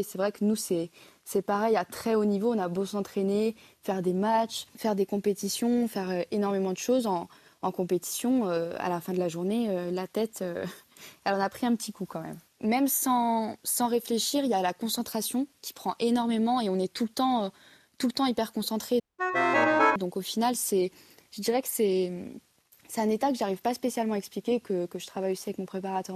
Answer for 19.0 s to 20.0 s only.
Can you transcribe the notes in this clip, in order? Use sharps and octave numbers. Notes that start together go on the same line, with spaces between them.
F#4
C3 F4 C5 E5
A#2 D#4 C#5 G#5
D#4
C#4 E4 A4 G#5